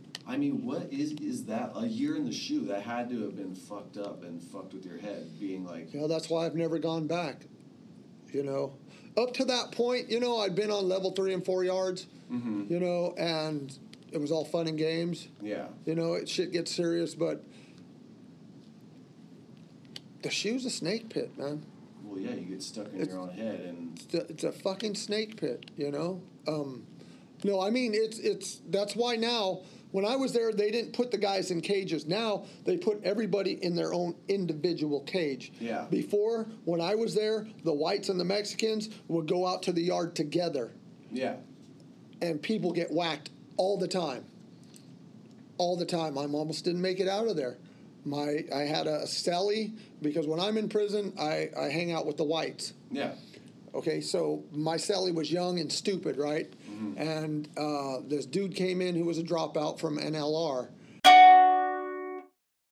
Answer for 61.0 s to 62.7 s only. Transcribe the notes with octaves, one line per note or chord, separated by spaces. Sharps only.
D4 F#4